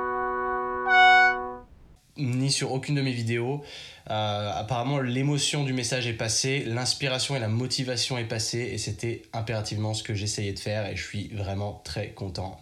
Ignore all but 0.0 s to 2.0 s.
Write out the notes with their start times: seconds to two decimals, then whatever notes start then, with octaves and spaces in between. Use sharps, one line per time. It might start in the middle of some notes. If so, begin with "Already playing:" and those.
Already playing: B3 F#4
0.86 F#5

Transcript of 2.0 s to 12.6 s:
ni sur aucune de mes vidéos. apparemment, l'émotion du message est passée, l'inspiration et la motivation est passée, et c'était impérativement ce que j'essayais de faire, et je suis vraiment très content.